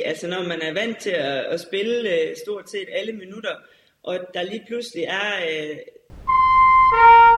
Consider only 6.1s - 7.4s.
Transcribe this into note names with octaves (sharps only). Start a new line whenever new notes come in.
C6
A#4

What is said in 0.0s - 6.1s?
Altså når man er vant til at, at spille øh, stort set alle minutter, og der lige pludselig er øh,